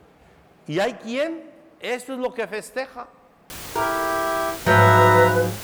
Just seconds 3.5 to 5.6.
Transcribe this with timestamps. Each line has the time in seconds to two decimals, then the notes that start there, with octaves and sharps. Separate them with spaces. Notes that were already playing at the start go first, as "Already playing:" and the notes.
3.75 E4 G4 A#4
4.66 G#2 F3 F#3 B4 E5 A#5